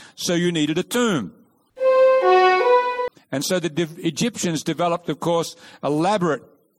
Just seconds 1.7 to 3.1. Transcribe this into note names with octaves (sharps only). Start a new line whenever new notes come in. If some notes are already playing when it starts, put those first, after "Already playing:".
C5
F#4
B4